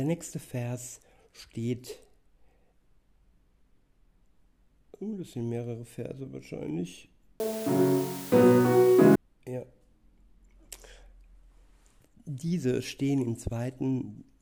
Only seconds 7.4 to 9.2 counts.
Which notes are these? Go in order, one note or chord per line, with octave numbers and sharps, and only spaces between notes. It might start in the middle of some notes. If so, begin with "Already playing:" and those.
Already playing: A3
C#3 F#3
B2 F#3 B3
F#4
C#3 E3 G#3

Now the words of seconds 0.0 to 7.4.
nächste Vers steht, oh, das sind mehrere Verse wahrscheinlich,